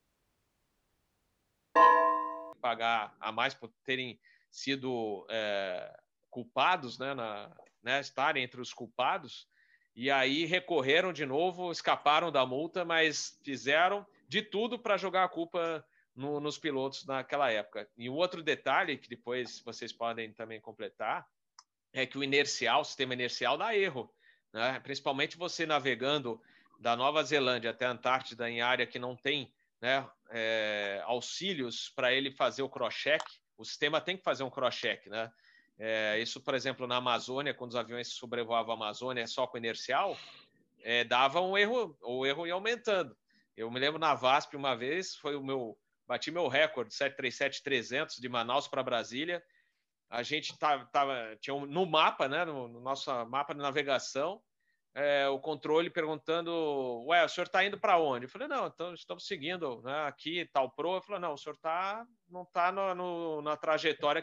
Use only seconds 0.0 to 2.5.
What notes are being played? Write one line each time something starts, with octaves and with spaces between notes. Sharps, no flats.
D#4 B4 E5 G#5 B5 C6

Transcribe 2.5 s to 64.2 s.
que pagar a mais por terem sido é, culpados, né, na, né, estarem entre os culpados. E aí recorreram de novo, escaparam da multa, mas fizeram de tudo para jogar a culpa no, nos pilotos naquela época. E um outro detalhe que depois vocês podem também completar é que o inercial, o sistema inercial dá erro, né? principalmente você navegando da Nova Zelândia até a Antártida em área que não tem né, é, auxílios para ele fazer o cross-check, o sistema tem que fazer um cross-check, né? É, isso, por exemplo, na Amazônia, quando os aviões sobrevoavam a Amazônia só com inercial, é, dava um erro, o erro ia aumentando. Eu me lembro na VASP uma vez, foi o meu, bati meu recorde, 737-300 de Manaus para Brasília. A gente tava, tava tinha um, no mapa, né, no, no, nosso mapa de navegação, é, o controle perguntando, ué, o senhor está indo para onde? Eu falei, não, então, estamos seguindo né, aqui, tal pro. Eu falei, não, o senhor tá, não está na trajetória